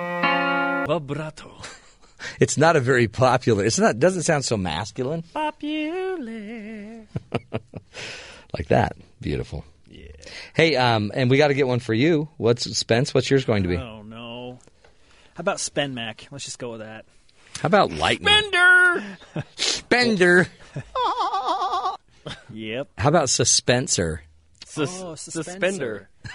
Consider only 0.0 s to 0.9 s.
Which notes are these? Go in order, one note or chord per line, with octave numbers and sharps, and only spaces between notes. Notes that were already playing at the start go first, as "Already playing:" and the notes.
Already playing: F3
C#4 F4